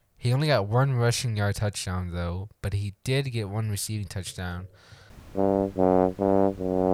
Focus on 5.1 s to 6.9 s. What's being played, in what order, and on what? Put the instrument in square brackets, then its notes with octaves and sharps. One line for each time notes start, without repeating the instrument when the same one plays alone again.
[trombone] G2
F#2
G2
F#2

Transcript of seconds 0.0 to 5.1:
He only got one rushing yard touchdown though, but he did get one receiving touchdown